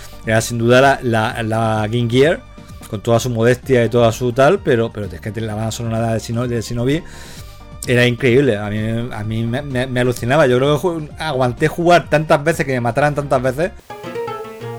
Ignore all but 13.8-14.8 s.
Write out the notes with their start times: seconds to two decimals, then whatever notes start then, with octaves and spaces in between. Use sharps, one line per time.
13.90 G#4 D5
14.04 F3 B3 E4
14.15 A#4
14.27 A3 G#4 A4
14.44 A3
14.60 A#2 A#3 G#4